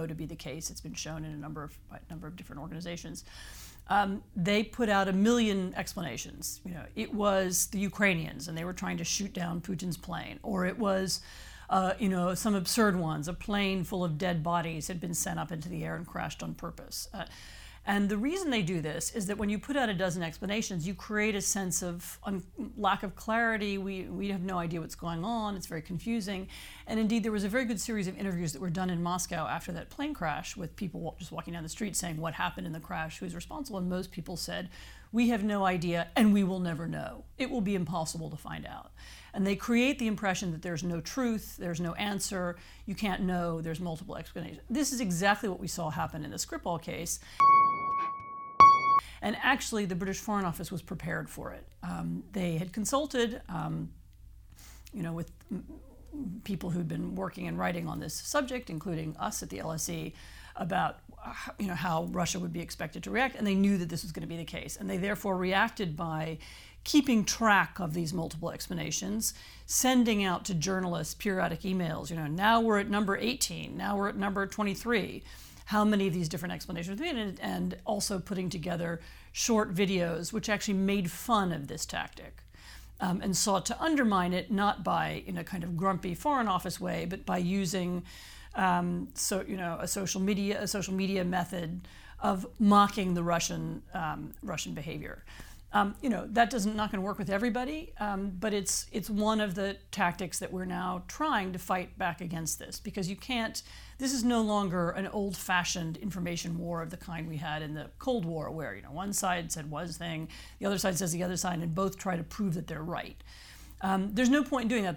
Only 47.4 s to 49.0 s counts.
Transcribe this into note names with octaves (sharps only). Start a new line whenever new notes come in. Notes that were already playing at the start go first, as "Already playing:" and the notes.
Already playing: C#6
C#6